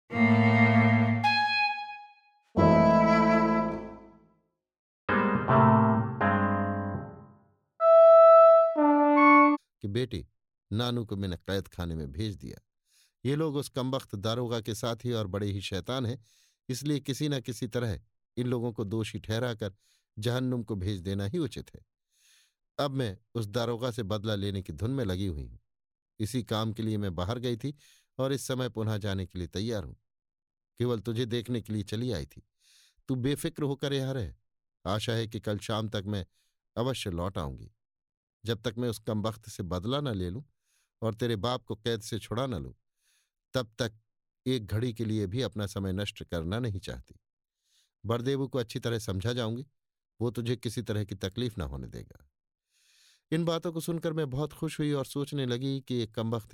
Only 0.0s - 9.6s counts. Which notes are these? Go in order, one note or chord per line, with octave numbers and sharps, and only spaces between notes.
A2 A#3
G#5
G#1 E3 A3 E4 D#5
G3 G#3 A#3 B3 D#4 C5
A2 C3 A3 A#3
G2 G#3 C4
E5
D4
C#6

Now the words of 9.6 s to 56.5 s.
कि, बेटी, नानू को मैंने कैद खाने में भेज दिया। ये लोग उस कमबख्त दारोगा के साथ ही और बड़े ही शैतान हैं, इसलिए किसी न किसी तरह इन लोगों को दोषी ठहराकर जहन्नुम को भेज देना ही उचित है। अब मैं उस दारोगा से बदला लेने की धुन में लगी हुई हूँ। इसी काम के लिए मैं बाहर गई थी और इस समय पुनः जाने के लिए तैयार हूँ। केवल तुझे देखने के लिए चली आई थी। तू बेफिक्र होकर यहाँ रह। आशा है कि कल शाम तक मैं अवश्य लौट आऊँगी। जब तक मैं उस कमबख्त से बदला न ले लूँ और तेरे बाप को कैद से छुड़ा न लूँ, तब तक एक घड़ी के लिए भी अपना समय नष्ट करना नहीं चाहती। बरदेवू को अच्छी तरह समझा जाऊँगी। वो तुझे किसी तरह की तकलीफ़ न होने देगा। इन बातों को सुनकर मैं बहुत खुश हुई और सोचने लगी कि एक कम वक्त